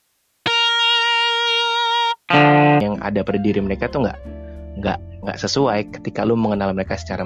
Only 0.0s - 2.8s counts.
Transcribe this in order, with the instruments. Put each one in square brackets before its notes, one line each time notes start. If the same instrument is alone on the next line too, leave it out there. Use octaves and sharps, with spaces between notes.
[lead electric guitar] A#4
[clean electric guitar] D3 F3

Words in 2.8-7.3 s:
yang ada pada diri mereka tuh nggak nggak nggak sesuai ketika lu mengenal mereka secara